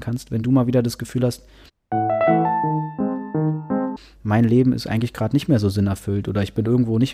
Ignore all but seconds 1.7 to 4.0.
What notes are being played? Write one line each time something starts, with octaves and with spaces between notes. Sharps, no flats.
A2 F#5
E5
E5
E3 A3 F#5
A5
D#3
G#3 C4
D#3
G#3 C4